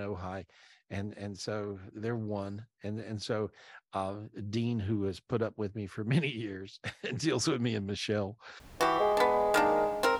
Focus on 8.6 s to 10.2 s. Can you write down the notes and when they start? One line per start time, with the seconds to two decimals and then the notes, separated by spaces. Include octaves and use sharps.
8.81 E3 F#4 G4
9.00 G#3
9.17 B3 D4
9.54 D#3 A#3 D4
10.03 C4 A#4